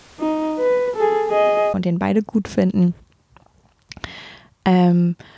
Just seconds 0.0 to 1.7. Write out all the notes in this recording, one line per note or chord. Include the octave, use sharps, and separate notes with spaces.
D#4
B4
G#4 A4
G#4 D#5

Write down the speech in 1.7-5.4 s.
und den beide gut finden. Ähm,